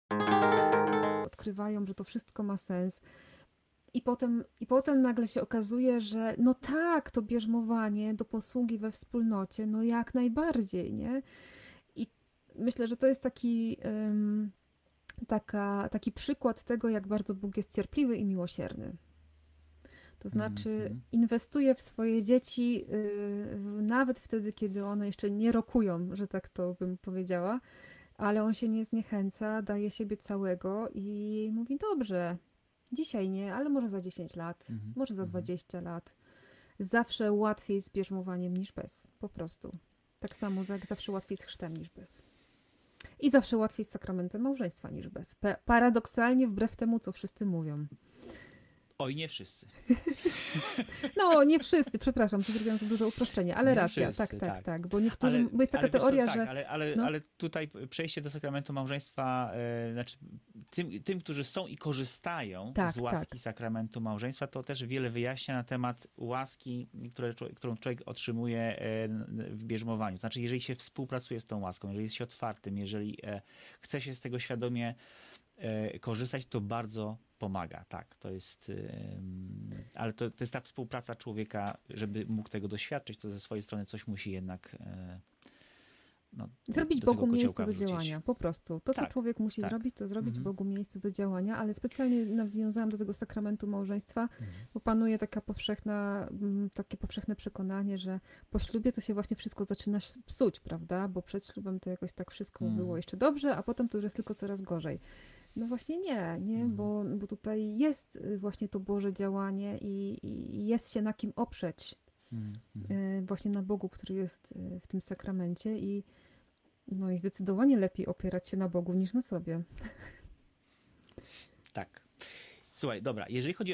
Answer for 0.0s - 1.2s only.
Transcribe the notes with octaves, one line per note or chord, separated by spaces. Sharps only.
G#2
G#4
G#2 G4
G#3 A#4
A4
D#3
G#2 A#4
G#2
A4
G#3